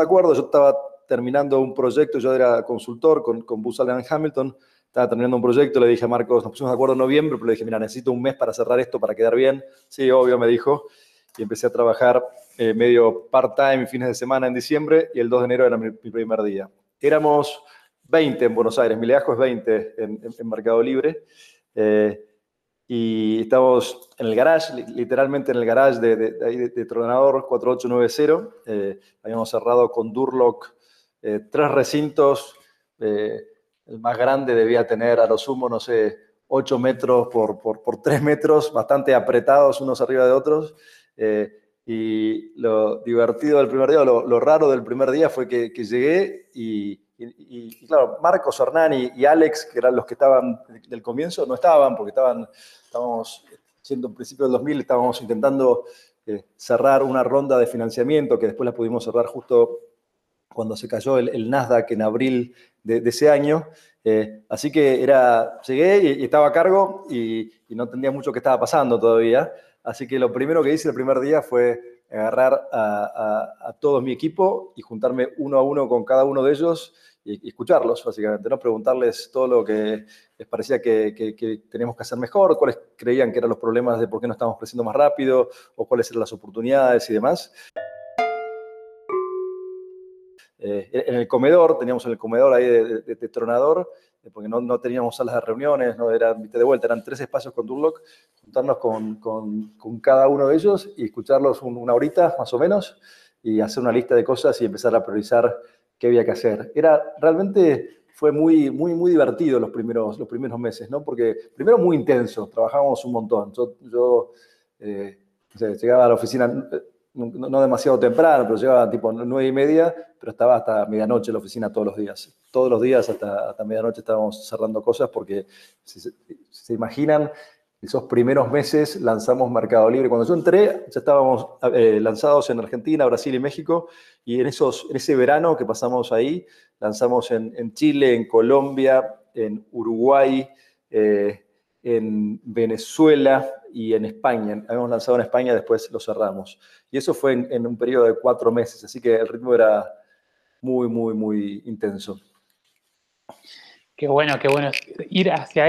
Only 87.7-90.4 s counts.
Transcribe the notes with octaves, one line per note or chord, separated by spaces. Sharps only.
C5 D#5 E5
A4 F5
F#4 G#4